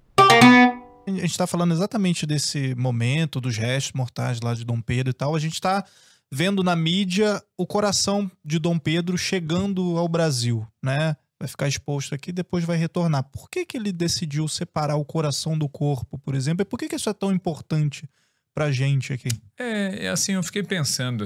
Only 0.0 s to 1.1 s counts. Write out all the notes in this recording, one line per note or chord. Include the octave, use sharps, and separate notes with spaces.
G4
A#3
B3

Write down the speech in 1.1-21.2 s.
gente está falando exatamente desse momento, dos restos mortais lá de Dom Pedro e tal, a gente está vendo na mídia o coração de Dom Pedro chegando ao Brasil, né? Vai ficar exposto aqui, depois vai retornar. Por que, que ele decidiu separar o coração do corpo, por exemplo? E por que, que isso é tão importante pra gente aqui? É, é assim, eu fiquei pensando